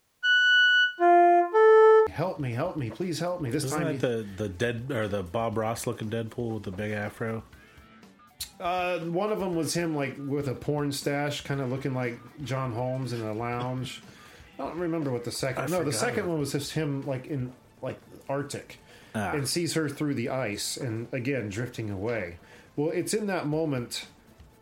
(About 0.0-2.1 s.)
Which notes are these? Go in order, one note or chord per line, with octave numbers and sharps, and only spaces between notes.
F#6
F4
A4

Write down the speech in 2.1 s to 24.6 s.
Help me! Help me! Please help me! This Isn't time, that he- the the dead or the Bob Ross looking Deadpool with the big afro? uh, one of them was him like with a porn stash, kind of looking like John Holmes in a lounge. I don't remember what the second. I no, the second one was just him like in like Arctic, Ah. and sees her through the ice and again drifting away. Well, it's in that moment